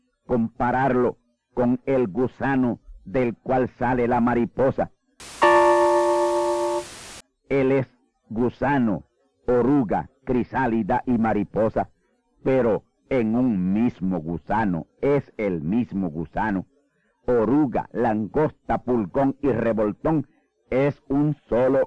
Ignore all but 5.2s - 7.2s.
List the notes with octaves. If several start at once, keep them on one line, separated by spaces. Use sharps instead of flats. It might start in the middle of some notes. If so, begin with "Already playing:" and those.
F4 D5 A5 A#5 C#6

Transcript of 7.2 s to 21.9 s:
Él es gusano, oruga, crisálida y mariposa, pero en un mismo gusano, es el mismo gusano oruga, langosta, pulgón y revoltón es un solo